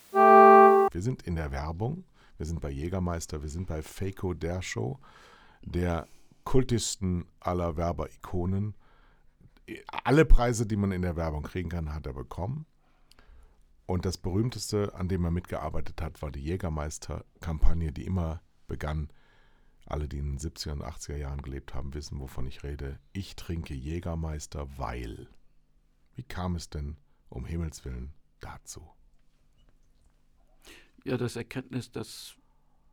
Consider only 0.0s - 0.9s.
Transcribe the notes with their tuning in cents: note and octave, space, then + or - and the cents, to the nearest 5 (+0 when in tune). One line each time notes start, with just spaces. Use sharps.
A3 +0 G4 +0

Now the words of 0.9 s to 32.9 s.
Wir sind in der Werbung. Wir sind bei Jägermeister, wir sind bei Faco der Show, der kultischsten aller Werber-Ikonen. Alle Preise, die man in der Werbung kriegen kann, hat er bekommen. Und das berühmteste, an dem er mitgearbeitet hat, war die Jägermeister-Kampagne, die immer begann. Alle, die in den 70er und 80er Jahren gelebt haben, wissen, wovon ich rede. Ich trinke Jägermeister, weil. Wie kam es denn, um Himmels Willen, dazu? Ja, das Erkenntnis, dass